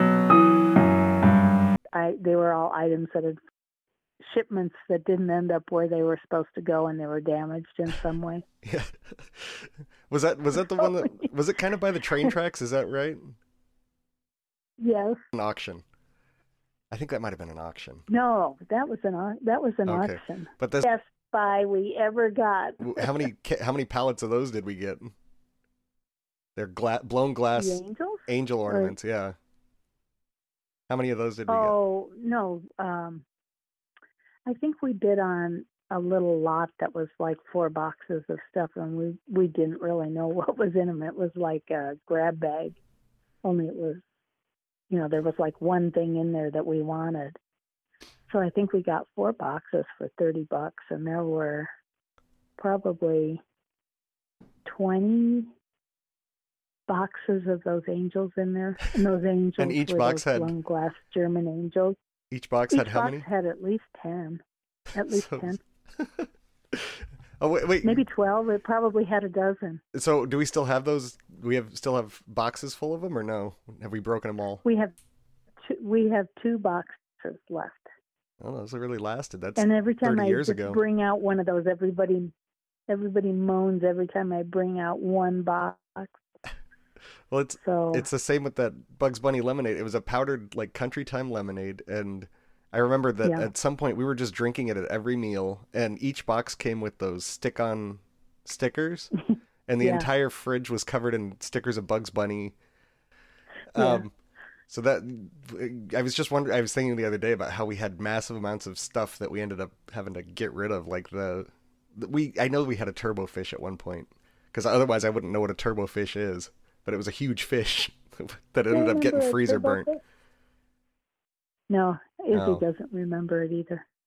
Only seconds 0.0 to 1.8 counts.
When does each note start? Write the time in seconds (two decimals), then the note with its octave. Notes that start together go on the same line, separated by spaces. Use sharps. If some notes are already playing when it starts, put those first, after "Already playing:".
Already playing: B2 F#3
0.30 E3 D#6
0.76 F#2
1.23 G2